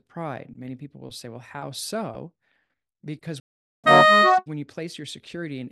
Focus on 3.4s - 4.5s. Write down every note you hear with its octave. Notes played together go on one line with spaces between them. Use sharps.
D3 F#3 A#3 D#5
G#3
F#4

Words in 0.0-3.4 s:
pride. Many people will say, well, how so? Because